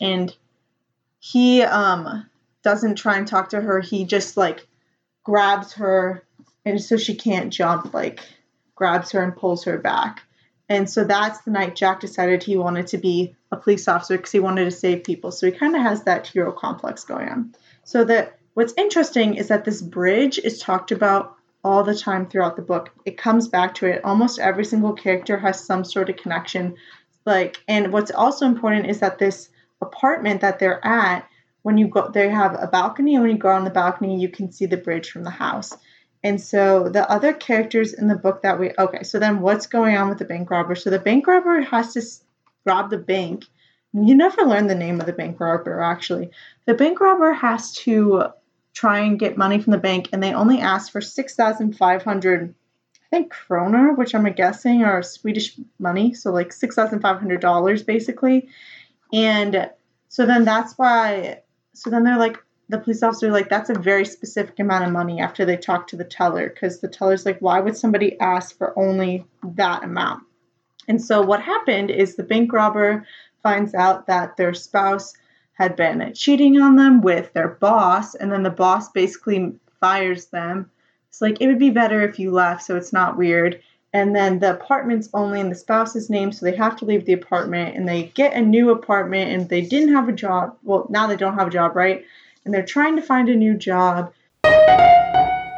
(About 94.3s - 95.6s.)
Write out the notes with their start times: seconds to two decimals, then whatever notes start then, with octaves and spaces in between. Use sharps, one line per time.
94.44 D#5
94.68 F#5
94.79 F5
95.14 F#5